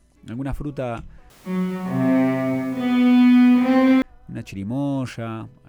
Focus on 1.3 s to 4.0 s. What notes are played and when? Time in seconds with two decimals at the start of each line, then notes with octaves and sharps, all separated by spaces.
1.45 F#3
1.88 C3
2.77 B3
3.61 C4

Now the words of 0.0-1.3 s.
alguna fruta,